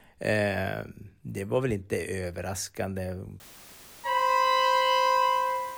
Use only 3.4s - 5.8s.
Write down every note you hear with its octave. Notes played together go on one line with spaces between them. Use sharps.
C5 B5